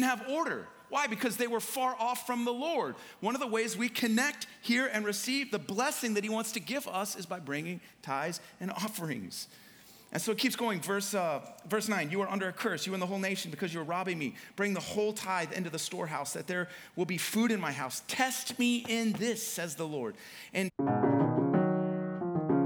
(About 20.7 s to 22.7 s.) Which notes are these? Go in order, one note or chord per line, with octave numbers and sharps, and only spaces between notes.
C#3
G#2 B2
A#2 C#3
C#3
B2 D#3
C#3 F3
D#3 F#3
F3
D#3
C#3 F3